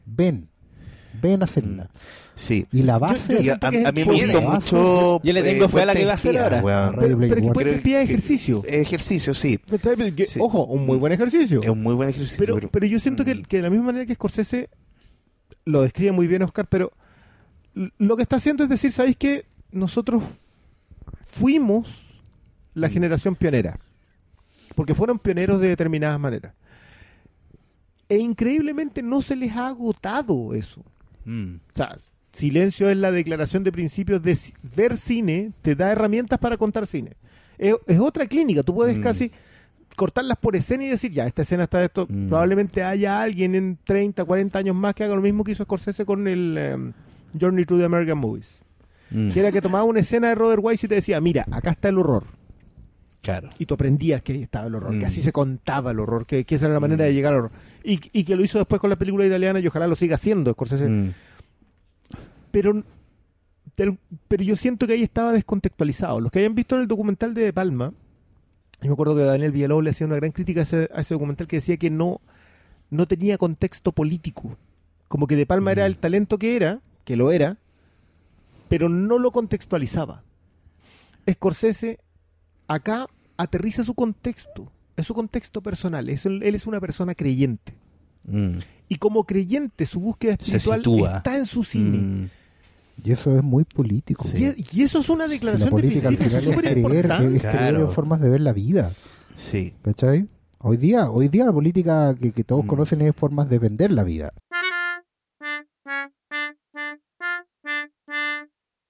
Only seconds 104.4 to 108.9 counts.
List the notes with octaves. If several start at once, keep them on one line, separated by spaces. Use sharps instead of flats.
F4
F#4
F4
D4
C#4
D4
D4
F4
D4
D4